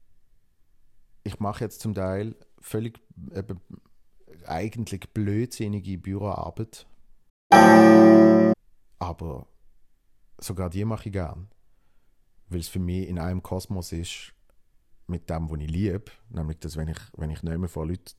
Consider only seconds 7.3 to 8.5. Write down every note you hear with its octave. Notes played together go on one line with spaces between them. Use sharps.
A2 D3 F3 F#3 E4 G5 A5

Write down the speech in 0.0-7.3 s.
ich mache jetzt zum Teil völlig eben, eigentlich blödsinnige Büroarbeit,